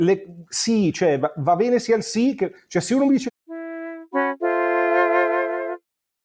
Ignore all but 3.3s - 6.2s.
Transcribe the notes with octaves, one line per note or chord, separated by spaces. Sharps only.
E4
C#4 F#4 F#5 B5
F4 A4 C5 E5